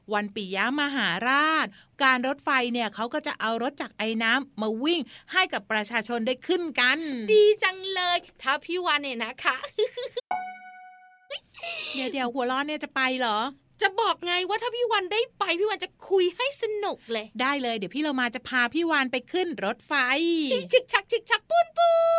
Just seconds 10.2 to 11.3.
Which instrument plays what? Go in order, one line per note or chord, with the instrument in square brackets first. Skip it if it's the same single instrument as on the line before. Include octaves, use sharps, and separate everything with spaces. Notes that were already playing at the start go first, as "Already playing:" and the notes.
[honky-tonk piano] F#5